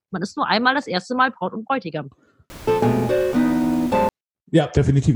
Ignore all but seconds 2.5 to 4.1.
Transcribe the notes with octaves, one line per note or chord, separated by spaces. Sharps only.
F2 F3 A4
F2 B2 G#3 A3 G#5
F#4 C5 D5
E2 B3 D#4
F#2 G3 G#3 C5 A5